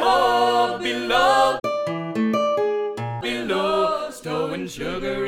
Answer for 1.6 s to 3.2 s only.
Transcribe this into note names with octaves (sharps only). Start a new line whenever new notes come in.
D5
E3
A3
D5
G#4
A#2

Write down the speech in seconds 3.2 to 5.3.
below, stowing sugar